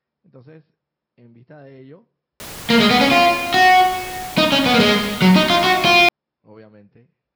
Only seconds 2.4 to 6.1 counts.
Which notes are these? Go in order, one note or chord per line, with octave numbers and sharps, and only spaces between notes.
A#3
G#3
B3
C#4
F4
F#4
D#4
C#4
B3
A#3
G#3
F#3
D#4
F4
F#4
F4